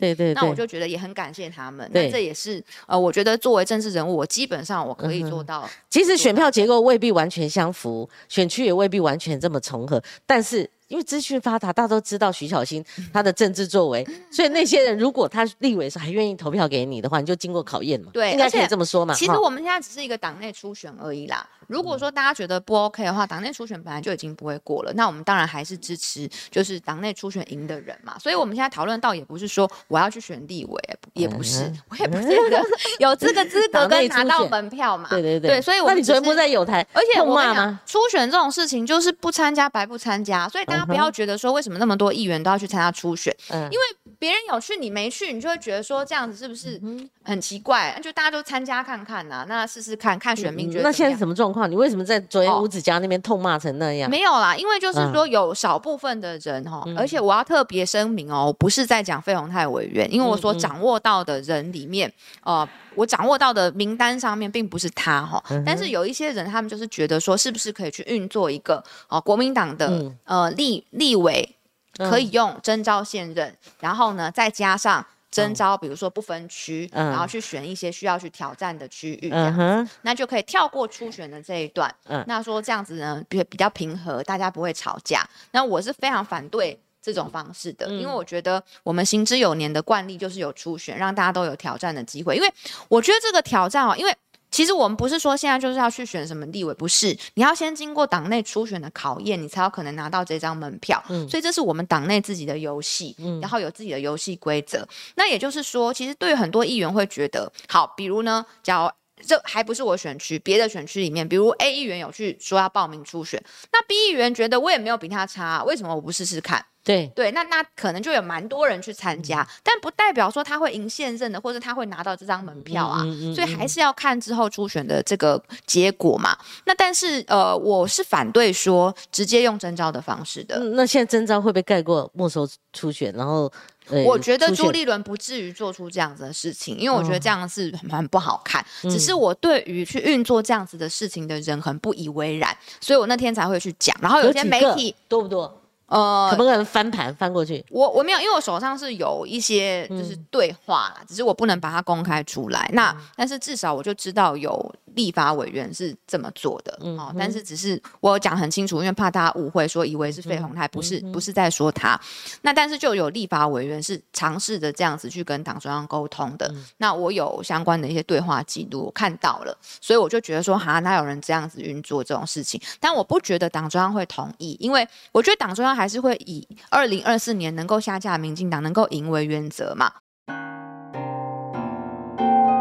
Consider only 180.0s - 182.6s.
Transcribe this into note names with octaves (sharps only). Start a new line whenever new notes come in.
D#3 C#4 F5 F#6 G6
C3 C4 D4 A#4
E2 A#2 E4 F4 F6
A#3 C4 F#4 A4 C5 G5
A#2 D#5